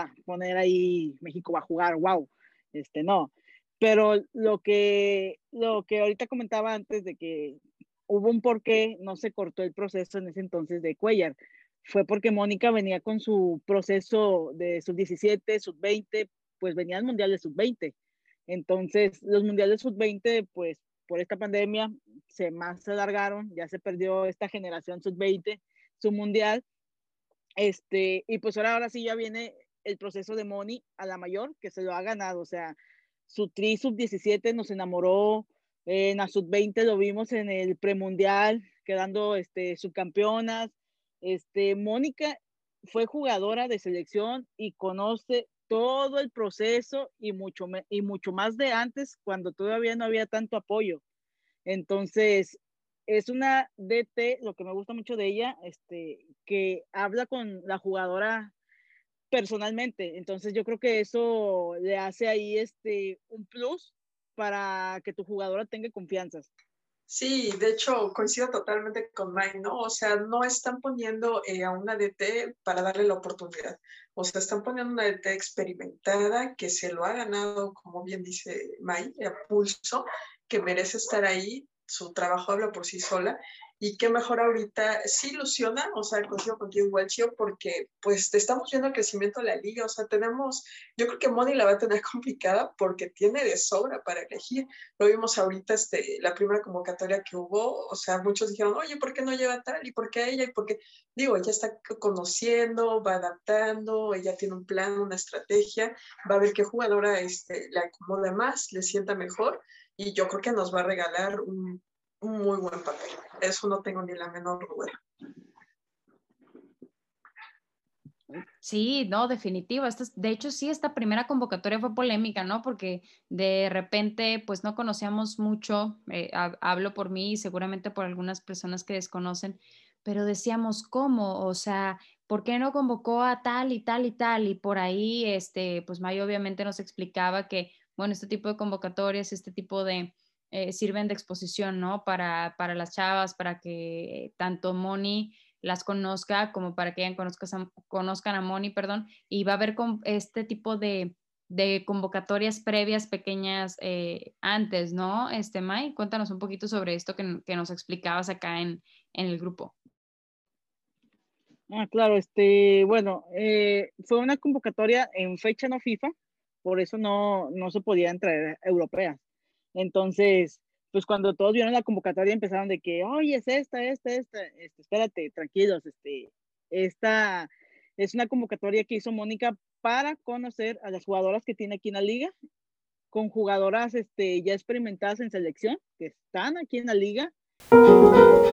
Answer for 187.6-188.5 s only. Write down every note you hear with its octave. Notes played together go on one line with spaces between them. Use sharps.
B3 A#4
F#3 G#4
G#3 G#4
B4
G#3 A#4
C#4